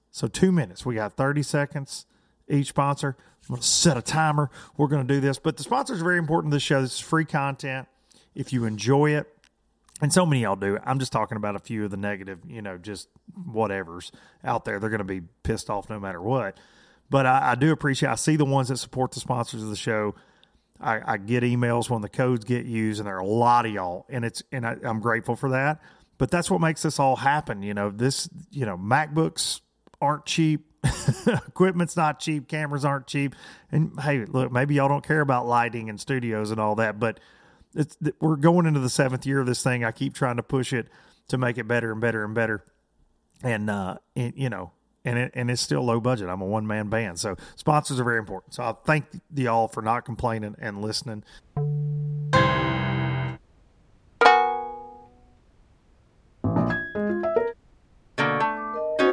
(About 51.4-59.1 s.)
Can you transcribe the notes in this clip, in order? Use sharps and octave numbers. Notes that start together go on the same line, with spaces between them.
D3
F1 C2 C5 G#6
B3 F#4 A#4 G#5
A1
A#1
G#6
G#3
F4
E5
A#4
B2 D3 A#3 C#6
A3
D6
A#4 D#5
B3 C#4 D#4 F#4 C5